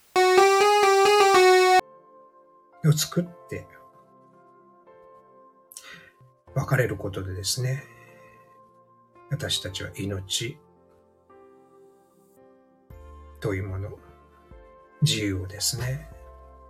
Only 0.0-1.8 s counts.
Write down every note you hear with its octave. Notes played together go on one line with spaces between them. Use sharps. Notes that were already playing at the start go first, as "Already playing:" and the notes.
F#4
G4
G#4
G4
G#4
G4
F#4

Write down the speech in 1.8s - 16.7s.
を作って、別れることでですね、私たちは命というもの、自由をですね、